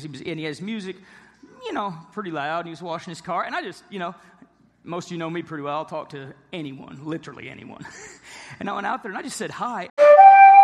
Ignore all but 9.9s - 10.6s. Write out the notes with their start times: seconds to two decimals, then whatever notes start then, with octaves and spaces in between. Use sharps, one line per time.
9.99 D5
10.17 G5